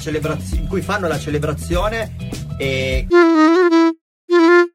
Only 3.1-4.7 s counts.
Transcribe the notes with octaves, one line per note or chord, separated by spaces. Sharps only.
F4
E4
D#4
E4
F#4
F4
E4
F4
E4
F4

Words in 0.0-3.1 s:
celebrazione, in cui fanno la celebrazione. E